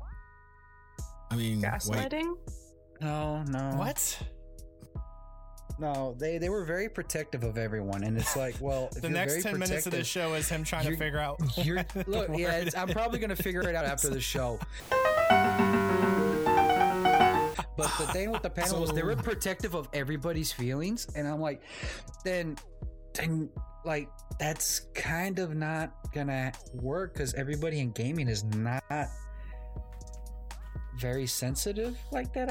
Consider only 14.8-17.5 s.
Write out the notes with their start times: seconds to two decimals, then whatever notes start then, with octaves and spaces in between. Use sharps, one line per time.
14.92 C5
15.05 D#5
15.17 E5
15.30 G2 F#5
15.44 G2
15.59 G2
15.73 G2
15.89 F#3
16.02 G2
16.17 D#3
16.33 D#3
16.46 F#2 A5
16.57 D#3 G5
16.69 F#5
16.76 F#3 G5
16.90 F#3
17.05 D#3 F#5
17.13 G5
17.20 F#2 F#5
17.34 D#3 A5